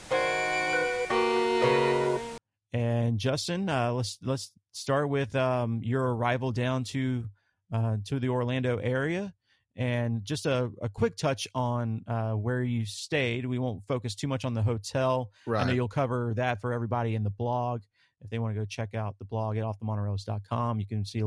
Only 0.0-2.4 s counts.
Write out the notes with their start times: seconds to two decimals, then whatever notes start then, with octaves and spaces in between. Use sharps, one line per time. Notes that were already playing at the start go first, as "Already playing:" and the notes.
0.11 D#3 F#4 C5 G#5 D7
0.73 B4
1.10 A#3 F#4 G4 B4
1.61 C#3 B4 D#5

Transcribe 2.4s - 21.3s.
And Justin, uh, let's let's start with um, your arrival down to to the Orlando area, and just a, a quick touch on uh, where you stayed. We won't focus too much on the hotel. I know you'll cover that for everybody in the blog. If they want to go check out the blog at offthemonorails.com, you can see a